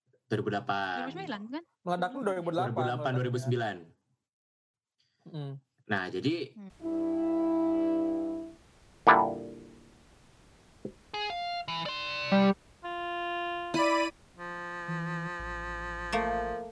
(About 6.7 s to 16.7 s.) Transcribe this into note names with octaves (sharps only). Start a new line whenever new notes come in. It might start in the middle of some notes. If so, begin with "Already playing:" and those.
G2 E4
A#2 D3 G3 D4 E4
G#4
F5
E3
D5 C6
G3
F4
E4 D5 B5 D#7
F3
E3
A1
A3 A#3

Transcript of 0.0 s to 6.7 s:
2008. 2009 kan? Meledaknya 2008. 2008 2009. Hmm. Nah, jadi Hmm.